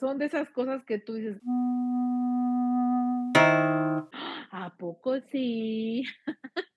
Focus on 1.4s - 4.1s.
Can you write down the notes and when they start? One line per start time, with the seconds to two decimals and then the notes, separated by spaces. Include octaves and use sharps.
1.44 B3
3.35 D#3 E4 C5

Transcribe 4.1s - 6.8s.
ah, ¿a poco sí?